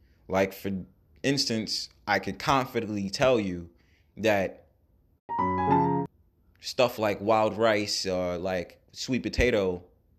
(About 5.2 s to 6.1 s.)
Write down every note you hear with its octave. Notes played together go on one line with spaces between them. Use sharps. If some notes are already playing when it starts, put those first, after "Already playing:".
A#5
F#2 B5
G#5
C#3 F3 A5
A#5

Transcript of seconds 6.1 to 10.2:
stuff like wild rice or like sweet potato,